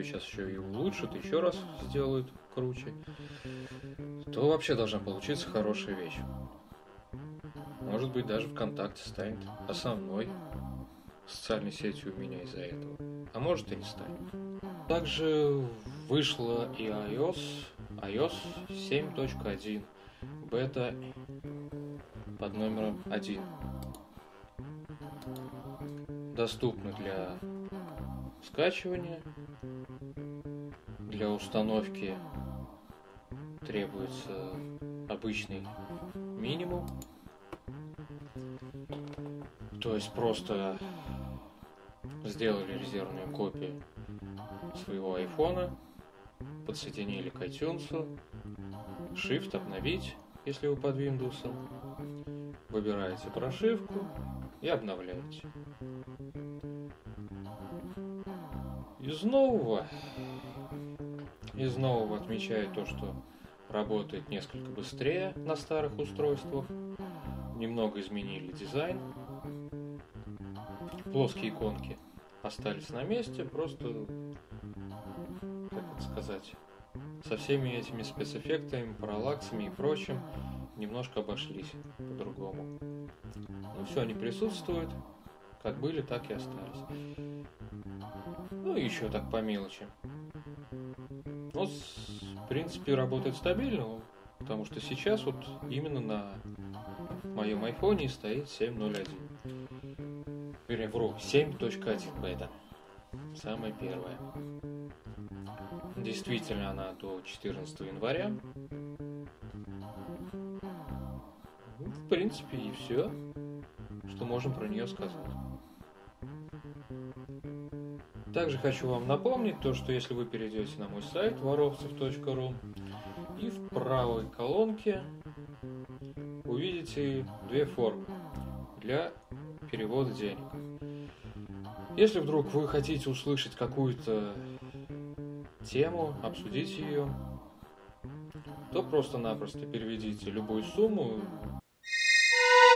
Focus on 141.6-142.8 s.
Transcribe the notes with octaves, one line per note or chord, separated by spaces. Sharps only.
A#6 C7 D#7
B4 A#5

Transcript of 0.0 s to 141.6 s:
сейчас еще и улучшат, еще раз сделают круче, то вообще должна получиться хорошая вещь. Может быть, даже ВКонтакте станет основной социальной сетью у меня из-за этого. А может и не станет. Также вышла и iOS, iOS 7.1, бета под номером 1. Доступна для скачивания, для установки требуется обычный минимум. То есть просто сделали резервную копию своего айфона, подсоединили к iTunes, Shift обновить, если вы под Windows, выбираете прошивку и обновляете. Из нового, из нового отмечаю то, что работает несколько быстрее на старых устройствах, немного изменили дизайн, плоские иконки остались на месте, просто, как это сказать, со всеми этими спецэффектами, параллаксами и прочим немножко обошлись по-другому. Ну все, они присутствуют, как были, так и остались. Ну и еще так по мелочи. Ну, в принципе, работает стабильно, потому что сейчас вот именно на моем айфоне стоит 7.01 вернее, вру, 7.1 бета. Самая первая. Действительно, она до 14 января. Ну, в принципе, и все, что можем про нее сказать. Также хочу вам напомнить то, что если вы перейдете на мой сайт воровцев.ру и в правой колонке увидите две формы для перевода денег. Если вдруг вы хотите услышать какую-то тему, обсудить ее, то просто-напросто переведите любую сумму,